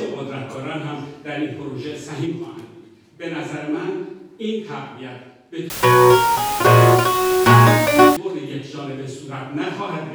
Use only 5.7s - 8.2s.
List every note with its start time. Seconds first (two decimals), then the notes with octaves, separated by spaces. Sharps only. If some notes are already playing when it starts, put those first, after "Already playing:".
5.83 B2 F#3 B4
6.10 A#4
6.37 G#4
6.60 F4
6.65 A#2 F3 G#3 F#4
6.99 F4
7.05 F#4
7.46 A#2 G#3 F#4
7.67 D#4
7.87 D4
7.99 F#4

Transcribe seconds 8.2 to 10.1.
طور یک جانبه صورت نخواهد